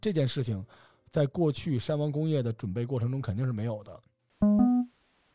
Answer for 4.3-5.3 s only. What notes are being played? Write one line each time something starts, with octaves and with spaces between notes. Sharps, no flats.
G#3
B3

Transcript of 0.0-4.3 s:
这件事情在过去山王工业的准备过程中肯定是没有的。